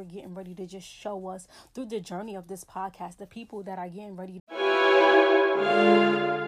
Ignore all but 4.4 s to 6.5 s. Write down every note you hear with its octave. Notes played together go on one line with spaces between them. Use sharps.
E4 F4 G4 B4 C#5 G#5
D3 G#3 F4 F5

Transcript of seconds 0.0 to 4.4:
getting ready to just show us through the journey of this podcast, the people that are getting ready